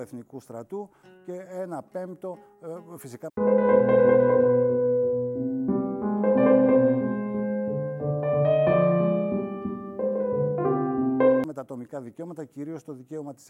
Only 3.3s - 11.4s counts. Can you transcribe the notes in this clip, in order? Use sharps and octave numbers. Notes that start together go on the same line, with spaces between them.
G#3 B4
C5
B4
B2 C5
B4
C5
B4
B2 C5
B4
C5
B2 B4
B2 B4
B2
C3
G3
G#3
C5
C3 D5
C5
B2 C5
G#3
G#3
D3
D3 D5
D5
D3
D#5
F3 D5
G#3
G3
G3
G#3 C5
C5
B4
D3
F4
C3 G4
C3
C5